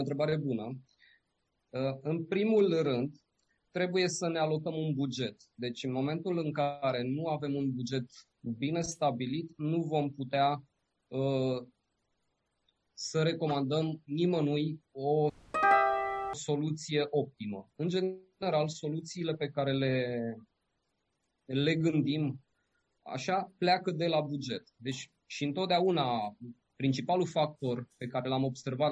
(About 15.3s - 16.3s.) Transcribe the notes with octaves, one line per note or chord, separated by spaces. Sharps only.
D#5
G4
E5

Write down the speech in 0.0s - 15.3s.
întrebare bună. Uh, în primul rând, trebuie să ne alocăm un buget. Deci în momentul în care nu avem un buget bine stabilit, nu vom putea uh, să recomandăm nimănui o